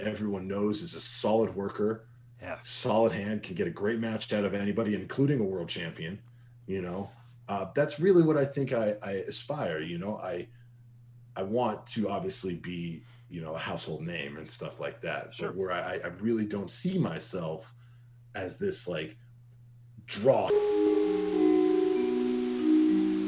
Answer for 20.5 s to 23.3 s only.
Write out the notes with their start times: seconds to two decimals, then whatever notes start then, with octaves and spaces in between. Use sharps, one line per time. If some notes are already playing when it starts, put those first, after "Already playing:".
Already playing: G#4
20.71 D#4
20.86 G4
20.96 G#4
21.02 F#3 G4
21.33 D#4 F#4
21.65 G4
21.96 B3
22.27 B3
22.59 D#4
22.89 G3